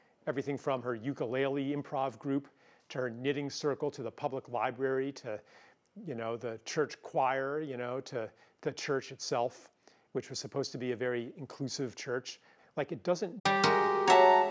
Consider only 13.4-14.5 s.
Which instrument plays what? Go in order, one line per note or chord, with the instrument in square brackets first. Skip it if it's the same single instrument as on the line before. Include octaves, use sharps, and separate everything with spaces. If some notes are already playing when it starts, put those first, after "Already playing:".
[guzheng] G3 [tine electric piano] G4
[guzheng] G#3 F#4 A#4
[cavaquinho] F#4 A5 [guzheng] C#5 E5 [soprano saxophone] A#5